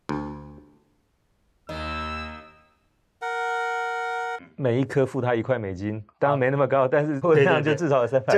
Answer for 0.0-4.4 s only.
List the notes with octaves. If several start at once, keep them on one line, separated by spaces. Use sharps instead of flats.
D2
D#2 D#3 D#5 E6
A#4 F#5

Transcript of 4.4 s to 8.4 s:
每一颗付他一块美金，嗯、当然没那么高，但是这样就至少有三百亿。